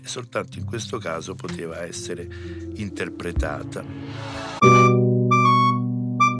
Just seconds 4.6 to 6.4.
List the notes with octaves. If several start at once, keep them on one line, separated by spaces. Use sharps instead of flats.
B2 G3 B3 F#4 D6
D6
C#6
D6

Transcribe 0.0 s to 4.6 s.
Soltanto in questo caso poteva essere interpretata.